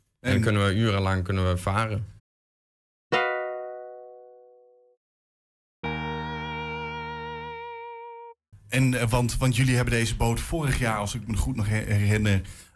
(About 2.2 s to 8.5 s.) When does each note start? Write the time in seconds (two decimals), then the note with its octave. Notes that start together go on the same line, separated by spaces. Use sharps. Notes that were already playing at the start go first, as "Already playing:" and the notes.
3.12 F#4 B4 D#5 F5
5.84 D#2 A#4 G#5 A#5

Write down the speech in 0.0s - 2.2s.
En, en kunnen we urenlang kunnen we varen.